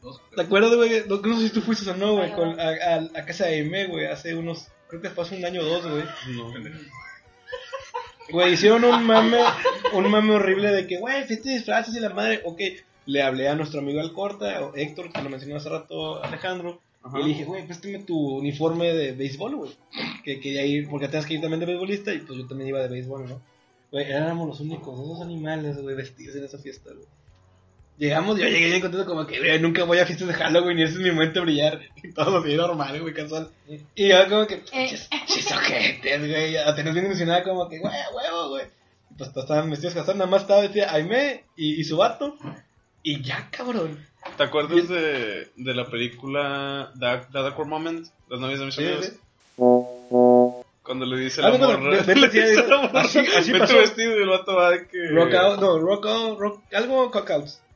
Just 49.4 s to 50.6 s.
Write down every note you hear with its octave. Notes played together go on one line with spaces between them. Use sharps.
B2
B2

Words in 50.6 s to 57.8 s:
Cuando le dice Ah, la no, no, morra. ve- le dice sí, la morra, así- así "Ve tu pasó. vestido y el vato va de que. Rock out, no, rock out, rock, algo cockouts.